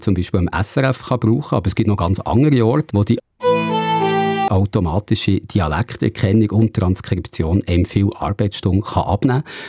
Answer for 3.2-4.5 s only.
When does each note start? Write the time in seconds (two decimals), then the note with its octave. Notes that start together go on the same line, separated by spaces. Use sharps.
3.42 A2 E3 B4
3.73 A4
4.03 G4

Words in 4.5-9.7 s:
automatische Dialekterkennung und Transkription einem viel Arbeitsstunden kann abnehmen kann.